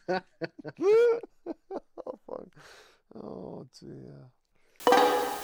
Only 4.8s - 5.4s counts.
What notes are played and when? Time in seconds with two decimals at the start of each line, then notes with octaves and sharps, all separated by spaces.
4.87 B4
4.92 G4
4.97 G#4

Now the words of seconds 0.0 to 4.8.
oh, fuck. oh dear.